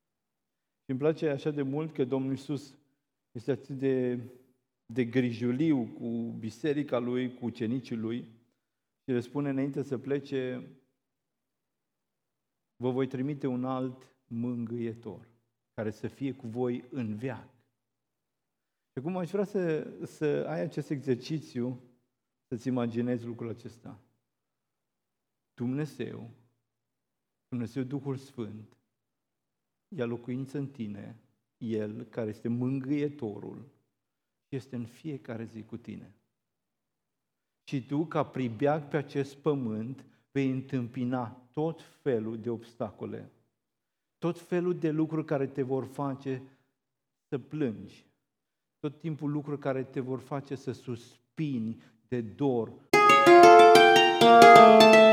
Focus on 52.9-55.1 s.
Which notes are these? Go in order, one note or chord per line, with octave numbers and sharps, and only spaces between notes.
G#4
C#5
F4
A4
D6
G5
A#5
A#3
G#4
A3
A5
E5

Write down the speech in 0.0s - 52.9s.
Și îmi place așa de mult că Domnul Isus este atât de, de grijuliu cu biserica lui, cu ucenicii lui și le spune înainte să plece, vă voi trimite un alt mângâietor care să fie cu voi în veac. Și acum aș vrea să, să ai acest exercițiu, să-ți imaginezi lucrul acesta. Dumnezeu, Dumnezeu Duhul Sfânt, ia locuință în tine, El care este mângâietorul, este în fiecare zi cu tine. Și tu, ca pribeag pe acest pământ, vei întâmpina tot felul de obstacole, tot felul de lucruri care te vor face să plângi, tot timpul lucruri care te vor face să suspini de dor